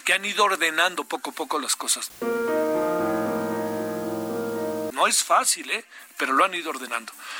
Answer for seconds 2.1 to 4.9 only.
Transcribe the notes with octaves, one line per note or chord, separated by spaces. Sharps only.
A#3
D#4
F3
A2
A#3
D#4
F3
A2
A#3
D#4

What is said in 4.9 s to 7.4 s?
No es fácil, ¿eh? pero lo han ido ordenando.